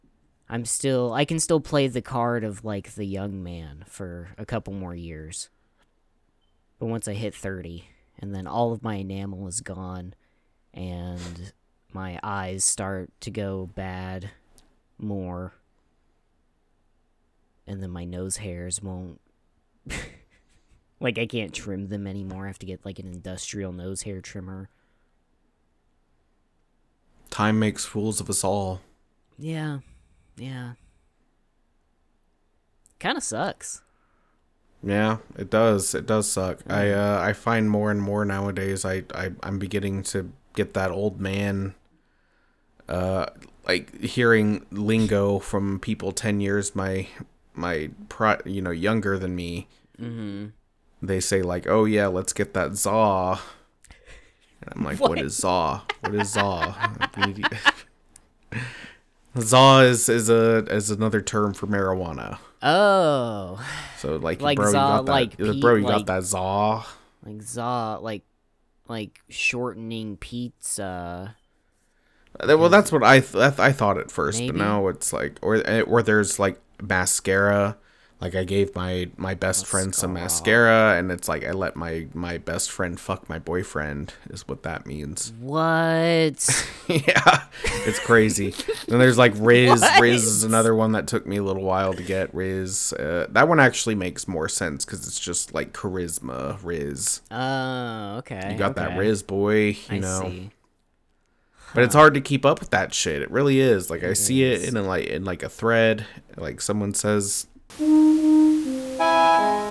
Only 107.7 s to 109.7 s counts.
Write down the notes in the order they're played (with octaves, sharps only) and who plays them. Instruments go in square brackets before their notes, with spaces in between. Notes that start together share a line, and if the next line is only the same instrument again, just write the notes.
[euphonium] D#4
D#4
C4
[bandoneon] E4 G#5
G#3